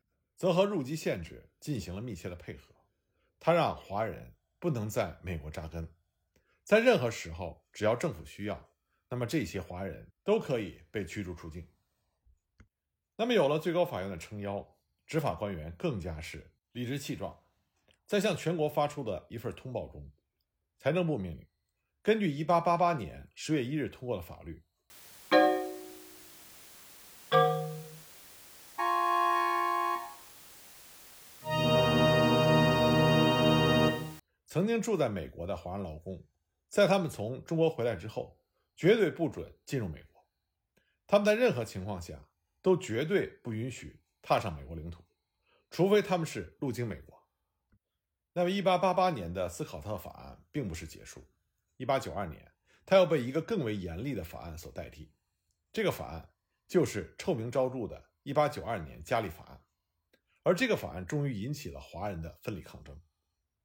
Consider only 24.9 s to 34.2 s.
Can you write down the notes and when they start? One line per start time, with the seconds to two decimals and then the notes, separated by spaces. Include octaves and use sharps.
25.32 D#4 F#4 C5 D5 F#5
27.32 D#3 A#4 C5 F#5 D6
28.78 F4 G#5 A#5 C#6
31.44 D#2 B2 D#3 D#5 A#5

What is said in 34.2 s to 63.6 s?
曾经住在美国的华人劳工，在他们从中国回来之后，绝对不准进入美国。他们在任何情况下都绝对不允许踏上美国领土，除非他们是入境美国。那么，1888年的斯考特法案并不是结束，1892年，它又被一个更为严厉的法案所代替。这个法案。就是臭名昭著的1892年加利法案，而这个法案终于引起了华人的奋力抗争。